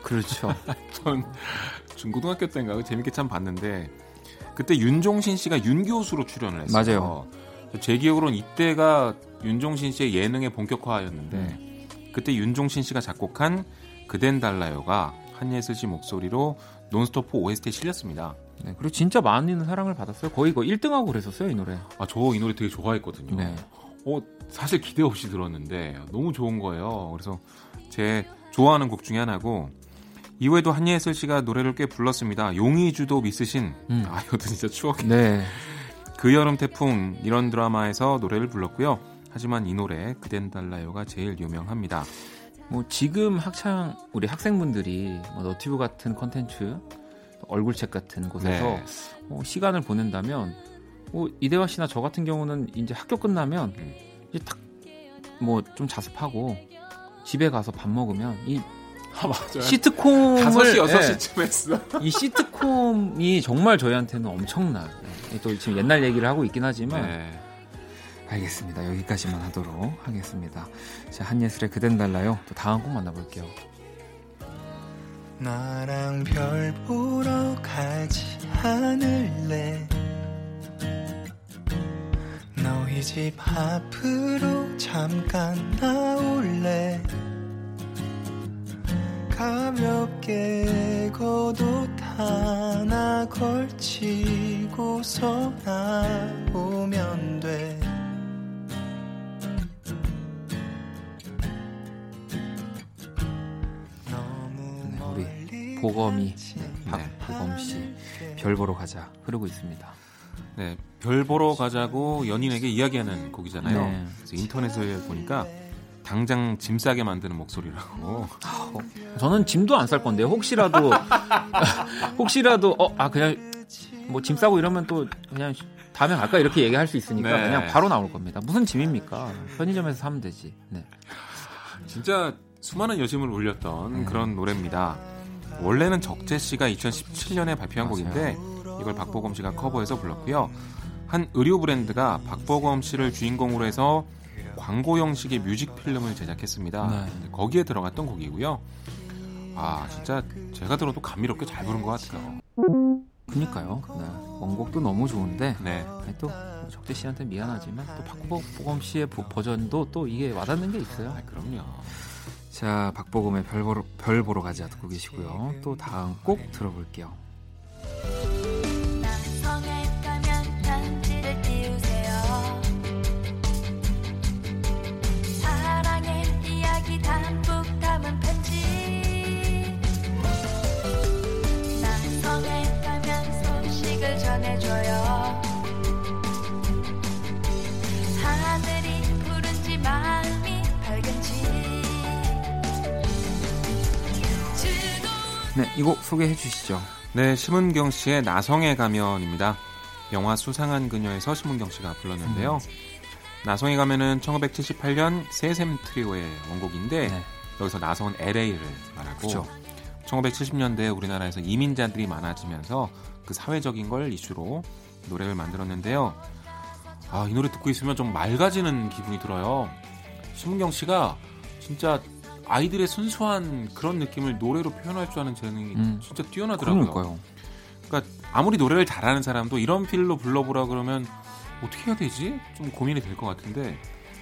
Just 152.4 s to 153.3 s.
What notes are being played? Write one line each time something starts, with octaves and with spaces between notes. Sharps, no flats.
A#3
F#4
E3
C4